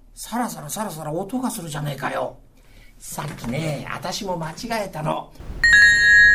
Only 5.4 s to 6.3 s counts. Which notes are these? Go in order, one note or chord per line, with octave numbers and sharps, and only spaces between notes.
A#6
G#6
A#6